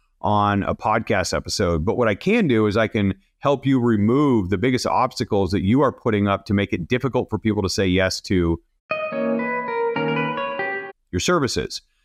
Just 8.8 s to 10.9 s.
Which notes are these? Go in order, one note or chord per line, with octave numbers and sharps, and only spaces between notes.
D#5
E3 A#3 C#4 C#5
B4
A#4
D#3 A#3 C#4 A#4
A#4
B4
C#5
G4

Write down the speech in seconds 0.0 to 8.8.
on a podcast episode. But what I can do is I can help you remove the biggest obstacles that you are putting up to make it difficult for people to say yes to